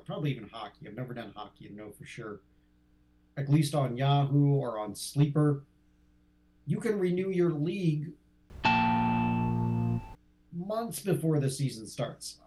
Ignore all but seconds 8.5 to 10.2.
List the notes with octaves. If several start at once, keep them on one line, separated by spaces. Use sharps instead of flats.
A#2 F3 A#3 G5 A5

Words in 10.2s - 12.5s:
months before the season starts.